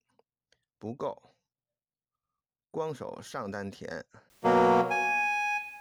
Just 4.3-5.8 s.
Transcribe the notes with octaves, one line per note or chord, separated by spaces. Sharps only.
B2 F#3 A#3
G#5